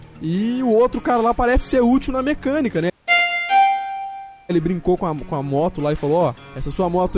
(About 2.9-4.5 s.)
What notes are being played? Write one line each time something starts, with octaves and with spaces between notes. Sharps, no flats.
F5
G5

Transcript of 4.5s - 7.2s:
Ele brincou com a, com a moto lá e falou: Ó, oh, essa sua moto